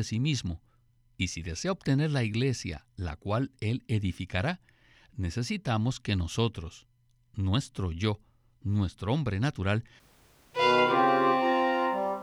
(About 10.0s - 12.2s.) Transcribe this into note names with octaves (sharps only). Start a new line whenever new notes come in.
B2 D#3 B4 F5
C#3 C4 F4 G4
F4 A#5
G3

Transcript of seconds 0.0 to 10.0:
sí mismo, y si desea obtener la iglesia, la cual Él edificará, necesitamos que nosotros, nuestro yo, nuestro hombre natural,